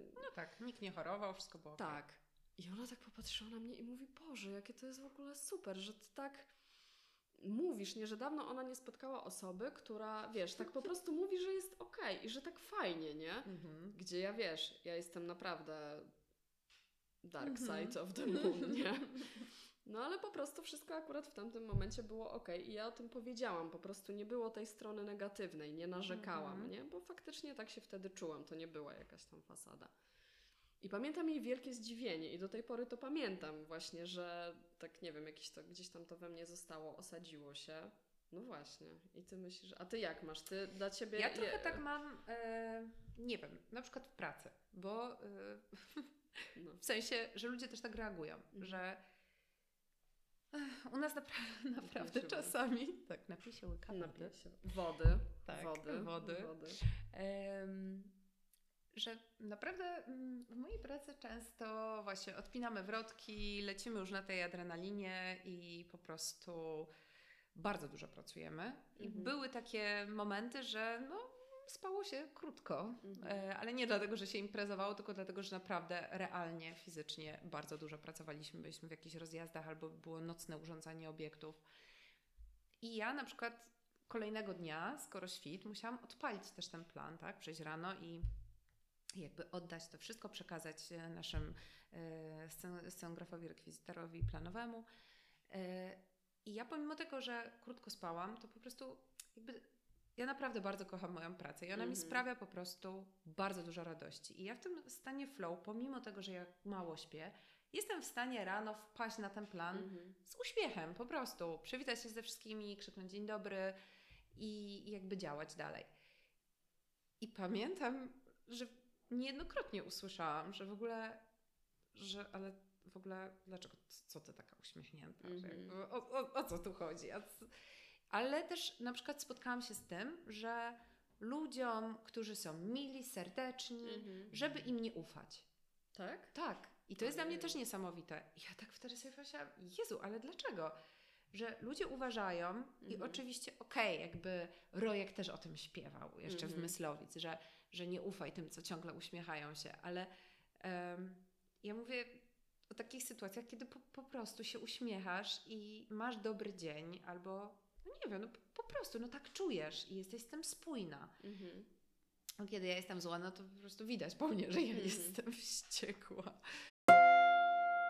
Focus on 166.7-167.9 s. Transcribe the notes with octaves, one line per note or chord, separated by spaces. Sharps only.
F5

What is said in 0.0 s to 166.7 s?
No tak, nikt nie chorował, wszystko było Tak. Okay. I ona tak popatrzyła na mnie i mówi, Boże, jakie to jest w ogóle super, że ty tak mówisz, nie, że dawno ona nie spotkała osoby, która, wiesz, tak po prostu mówi, że jest okej okay i że tak fajnie, nie? Mhm. Gdzie ja, wiesz, ja jestem naprawdę dark mhm. side of the moon, nie? No ale po prostu wszystko akurat w tamtym momencie było ok i ja o tym powiedziałam. Po prostu nie było tej strony negatywnej, nie narzekałam, -hmm. nie? Bo faktycznie tak się wtedy czułam, to nie była jakaś tam fasada. I pamiętam jej wielkie zdziwienie i do tej pory to pamiętam właśnie, że tak nie wiem, jakieś to, gdzieś tam to we mnie zostało, osadziło się. No właśnie. I ty myślisz, a ty jak masz? Ty dla ciebie. Ja trochę tak mam, e, nie wiem, na przykład w pracy, bo e, no. w sensie, że ludzie też tak reagują, mhm. że u nas napra- naprawdę czasami. Tak, napij się łyka wody. Się. Wody. Tak, wody. wody. wody. Um, że naprawdę mm, w mojej pracy często właśnie odpinamy wrotki, lecimy już na tej adrenalinie i po prostu bardzo dużo pracujemy. I mhm. były takie momenty, że no, spało się krótko, mhm. E, ale nie dlatego, że się imprezowało, tylko dlatego, że naprawdę realnie, fizycznie bardzo dużo pracowaliśmy. Byliśmy w jakichś rozjazdach albo było nocne urządzanie obiektów. I ja na przykład kolejnego dnia, skoro świt, musiałam odpalić też ten plan, tak? Przejść rano i jakby oddać to wszystko, przekazać e, naszym e, scenografowi, rekwizytorowi planowemu. I ja pomimo tego, że krótko spałam, to po prostu jakby ja naprawdę bardzo kocham moją pracę i ona mm -hmm. mi mhm. sprawia po prostu bardzo dużo radości. I ja w tym stanie flow, pomimo tego, że ja mało śpię, jestem w stanie rano wpaść na ten plan mm -hmm. z uśmiechem, po prostu przywitać się ze wszystkimi, krzyknąć dzień dobry i, i jakby działać dalej. I pamiętam, że niejednokrotnie usłyszałam, że w ogóle, że ale w ogóle dlaczego, co ty taka uśmiechnięta? Mm -hmm. o, o, o, co tu chodzi? Ale też na przykład spotkałam się z tym, że ludziom, którzy są mili, serdeczni, -hmm. żeby im nie ufać. Tak? Tak. I to jest dla mnie też niesamowite. Ja tak wtedy sobie pomyślałam, Jezu, ale dlaczego? Że ludzie uważają, -hmm. i mhm. oczywiście okej, okay, jakby Rojek też o tym śpiewał jeszcze -hmm. w mhm. Myslowic, że, że nie ufaj tym, co ciągle uśmiechają się, ale um, ja mówię o takich sytuacjach, kiedy po, po prostu się uśmiechasz i masz dobry dzień, albo no nie wiem, no po, prostu, no tak czujesz i jesteś z tym spójna. Mhm. Kiedy ja jestem zła, no to po prostu widać po mnie, że ja mhm. jestem wściekła.